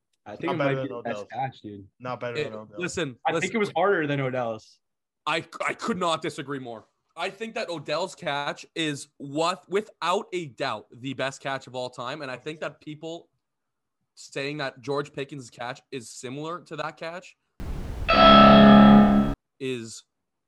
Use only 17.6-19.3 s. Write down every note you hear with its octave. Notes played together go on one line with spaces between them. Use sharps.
C#2 E5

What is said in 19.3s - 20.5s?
is